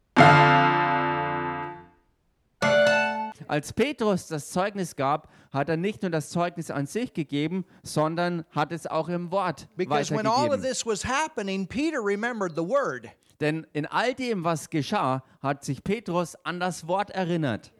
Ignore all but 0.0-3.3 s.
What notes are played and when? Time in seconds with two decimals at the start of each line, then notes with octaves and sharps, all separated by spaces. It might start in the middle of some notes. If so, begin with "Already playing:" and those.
0.17 F2 D3 F5
2.62 A3 D5 F#5 F6 C7
2.87 A5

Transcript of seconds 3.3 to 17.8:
Als Petrus das Zeugnis gab, hat er nicht nur das Zeugnis an sich gegeben, sondern hat es auch im Wort Because when all of weitergegeben. this was happening, Peter remembered the word. Denn in all dem, was geschah, hat sich Petrus an das Wort erinnert.